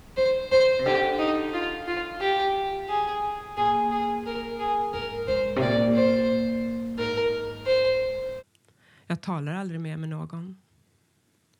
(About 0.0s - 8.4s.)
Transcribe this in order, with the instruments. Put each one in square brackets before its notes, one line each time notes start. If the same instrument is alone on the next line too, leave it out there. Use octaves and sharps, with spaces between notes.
[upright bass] D#3 [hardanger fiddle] C5
[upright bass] D#3 [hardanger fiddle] C5
[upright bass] C3
[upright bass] D3 [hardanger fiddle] G4
[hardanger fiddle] D#4
F4
F4
G4
G#4
[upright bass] A#2 [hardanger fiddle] G#4
[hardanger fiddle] G#4
A#4
G#4
[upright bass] G#2 [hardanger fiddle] A#4
[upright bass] G#2 [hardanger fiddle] C5
[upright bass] C3
[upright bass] A#2 [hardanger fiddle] D5
[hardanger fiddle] C5
[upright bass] G#2 [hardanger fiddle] A#4
[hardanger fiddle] C5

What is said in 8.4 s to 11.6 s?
Jag talar aldrig mer med någon.